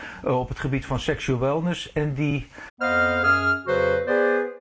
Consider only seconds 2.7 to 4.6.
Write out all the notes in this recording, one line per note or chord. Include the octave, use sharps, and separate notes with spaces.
F2 B3 C5 D#5 F5 F6
F#2 G#4 F6
F2 C#3 F#3 F#4 B4 C5
B3 G#4 B4 C5 D5